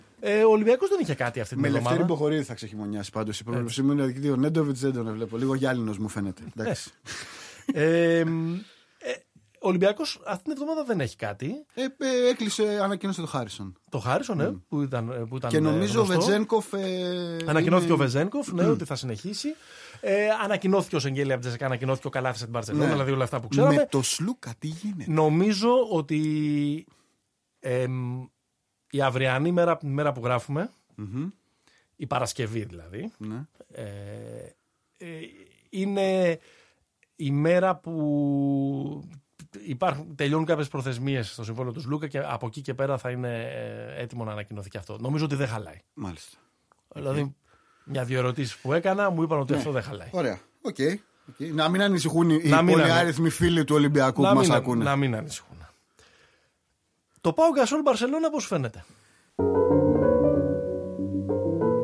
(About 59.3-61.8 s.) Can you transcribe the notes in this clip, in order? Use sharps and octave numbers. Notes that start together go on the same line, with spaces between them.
F#2 G#4 A#4
F#2 A4 B4
D3 A#4 C5
D#2
C5
D#2 B4 C#5
D3
D5
F#2 B4 C#5
F#3
F#3
F#3
G2
G2
G2 A#4 C5
E3
A#2 A4 B4